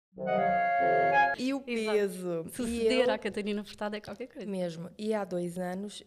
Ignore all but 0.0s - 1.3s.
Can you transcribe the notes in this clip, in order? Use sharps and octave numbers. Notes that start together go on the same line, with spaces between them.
C2 C3 D#3 F#3
D#5 F#5
C#5 F5
F2 C3 D#3
F5 G#5